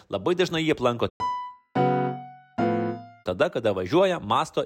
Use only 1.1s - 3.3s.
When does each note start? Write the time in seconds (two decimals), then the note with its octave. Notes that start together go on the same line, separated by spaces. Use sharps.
1.20 B5
1.75 C#3 F#3 B3 F#5
2.58 A2 F3 B3 F5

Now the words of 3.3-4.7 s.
tada, kada važiuoja, masto